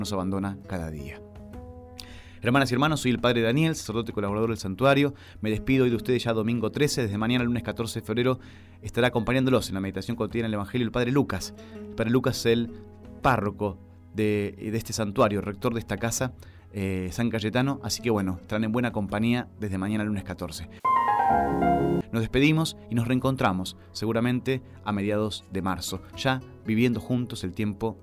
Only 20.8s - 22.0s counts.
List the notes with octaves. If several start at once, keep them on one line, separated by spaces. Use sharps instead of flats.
C6
A#5
G#5
G5
C#2 F5
C#3 F3
C#2 F5
C#3 F3